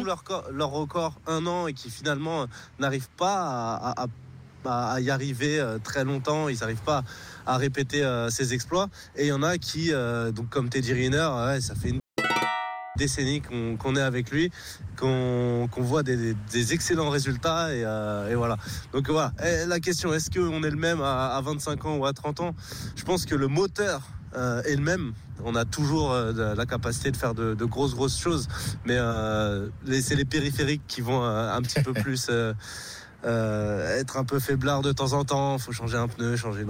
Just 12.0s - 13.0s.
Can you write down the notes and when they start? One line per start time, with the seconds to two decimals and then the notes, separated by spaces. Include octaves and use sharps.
12.18 E5
12.24 F#5
12.30 A#5
12.36 D6
12.42 E5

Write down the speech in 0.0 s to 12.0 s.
tout leur, leur record un an et qui finalement n'arrivent pas à, à, à, y arriver euh, très longtemps. Ils n'arrivent pas à répéter euh, ses exploits. Et il y en a qui, euh, donc comme Teddy Riner, ouais, ça fait une